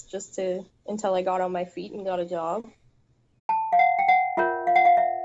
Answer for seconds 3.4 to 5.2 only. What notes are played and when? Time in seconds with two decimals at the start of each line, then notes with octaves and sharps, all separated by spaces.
3.49 A5
3.73 F5
3.79 F#5
3.99 G5
4.08 F#5
4.37 F4 A#4 C#5 E5
4.67 F5
4.76 F#5
4.85 F5
4.97 E5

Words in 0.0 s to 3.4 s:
just to until I got on my feet and got a job.